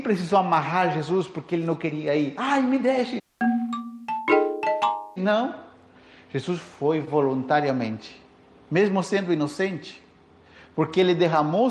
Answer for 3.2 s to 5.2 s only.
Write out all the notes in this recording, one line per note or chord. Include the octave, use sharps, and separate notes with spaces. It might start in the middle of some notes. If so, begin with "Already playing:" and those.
A#3 B3
D6
A5
D#4 F4 G#4 A4 D#5 G5
D#5 A5
G#5 A#5 C6 D6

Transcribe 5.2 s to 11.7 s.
Não. Jesus foi voluntariamente, mesmo sendo inocente, porque ele derramou